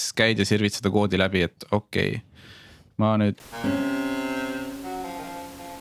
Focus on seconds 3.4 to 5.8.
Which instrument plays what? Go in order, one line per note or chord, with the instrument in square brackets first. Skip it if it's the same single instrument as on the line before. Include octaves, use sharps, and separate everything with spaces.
[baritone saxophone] A#2
[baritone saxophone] C3 [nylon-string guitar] C#4
[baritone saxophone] F#3
F3
D#3
F3
F3